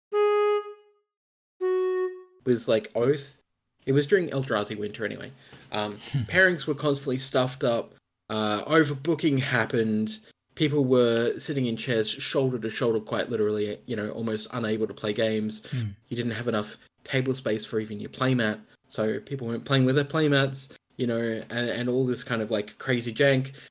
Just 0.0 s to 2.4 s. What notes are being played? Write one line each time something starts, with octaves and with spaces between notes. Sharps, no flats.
G#4
F#4